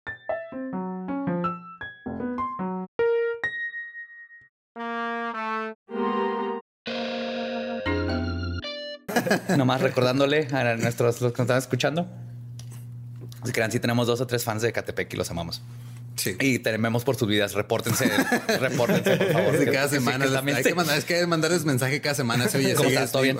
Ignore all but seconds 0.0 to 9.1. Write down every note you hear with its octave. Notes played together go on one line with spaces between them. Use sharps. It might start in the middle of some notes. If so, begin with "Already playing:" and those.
A6
E5
C4
F#3
C#4
F3
E6
G#6
F1
B3
C6
F#3
A#4
A#6
A#3
A3
G#3 A#3 B3 G4 A#5 C6
A#3 B4 C5 D#5
F2 D4 E4 G#4 F6
B3 E5
D5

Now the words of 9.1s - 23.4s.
Nomás recordándole a nuestros los que nos están escuchando. Si crean, sí tenemos dos o tres fans de Ecatepec y los amamos. Sí. Y tememos por sus vidas. Repórtense, repórtense, por favor. Sí, cada sí, semana que hay que se- mandar, es que mandarles mensaje cada semana. Se oye, ¿Cómo sigue? ¿Todo bien?